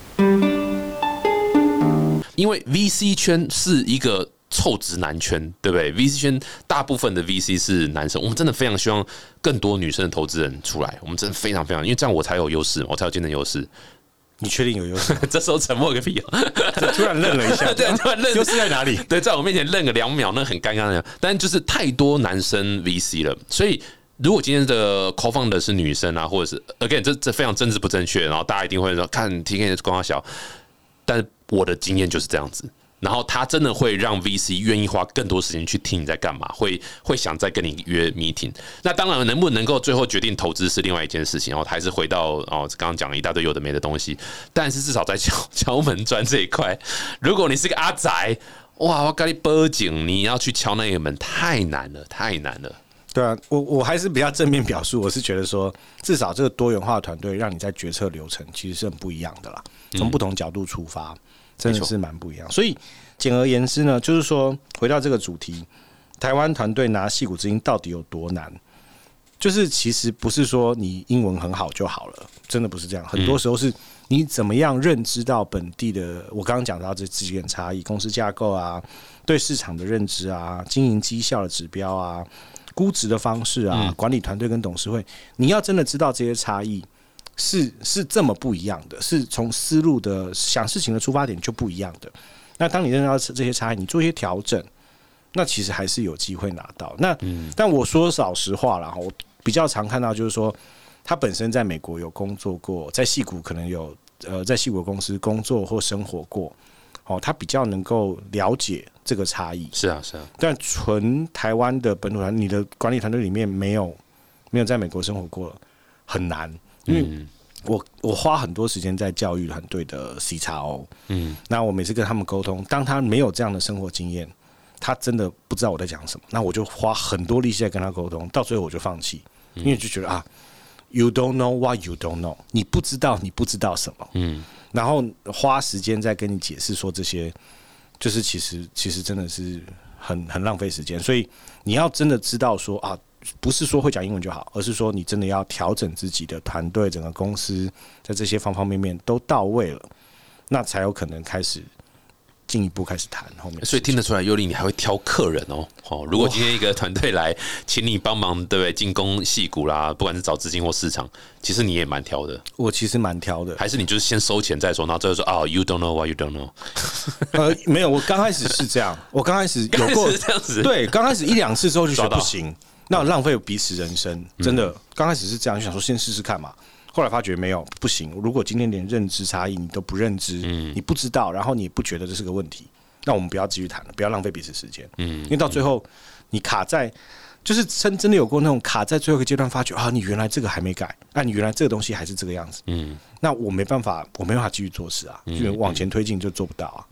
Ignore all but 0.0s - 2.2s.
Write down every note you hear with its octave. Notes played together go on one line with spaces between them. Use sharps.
G3
D4
A5
G#4
D4
D#2